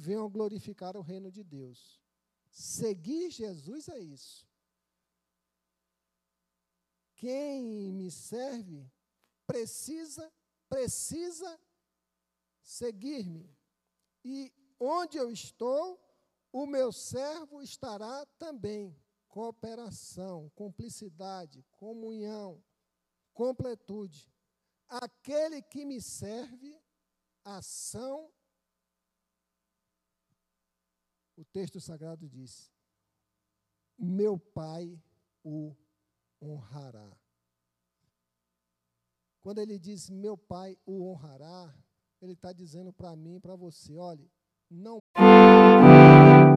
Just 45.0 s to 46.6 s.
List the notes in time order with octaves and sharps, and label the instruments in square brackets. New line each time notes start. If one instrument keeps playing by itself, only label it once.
[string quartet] G3 B3 F4 A4
D3 F3 B3 E4 G4